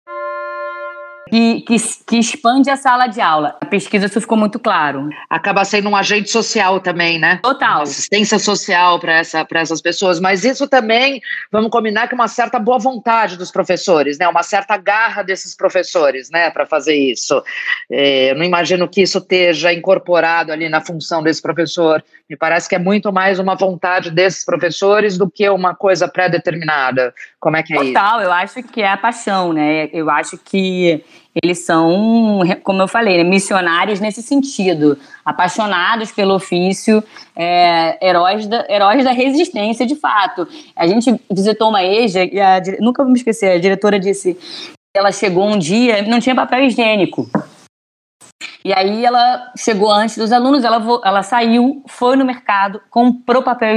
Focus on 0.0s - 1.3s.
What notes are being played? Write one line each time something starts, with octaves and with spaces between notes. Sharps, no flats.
F4 D5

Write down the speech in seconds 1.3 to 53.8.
Que, que, que expande a sala de aula. A pesquisa isso ficou muito claro. Acaba sendo um agente social também, né? Total. Uma assistência social para essa, essas pessoas. Mas isso também, vamos combinar que uma certa boa vontade dos professores, né? Uma certa garra desses professores, né? Para fazer isso. É, eu não imagino que isso esteja incorporado ali na função desse professor. Me parece que é muito mais uma vontade desses professores do que uma coisa pré-determinada. Como é que é Total, isso? Total, eu acho que é a paixão, né? Eu acho que eles são, como eu falei, né, missionários nesse sentido, apaixonados pelo ofício, é, heróis, da, heróis da resistência, de fato. A gente visitou uma EJA e a, nunca vou me esquecer, a diretora disse ela chegou um dia não tinha papel higiênico. E aí ela chegou antes dos alunos, ela, ela saiu, foi no mercado, comprou papel